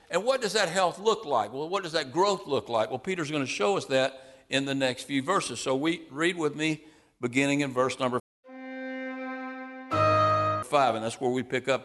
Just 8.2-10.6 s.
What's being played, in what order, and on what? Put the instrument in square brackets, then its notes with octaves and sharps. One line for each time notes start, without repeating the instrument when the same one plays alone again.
[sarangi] C4
[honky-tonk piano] G#1 D#3 E6 [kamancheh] D#5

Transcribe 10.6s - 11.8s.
5, and that's where we pick up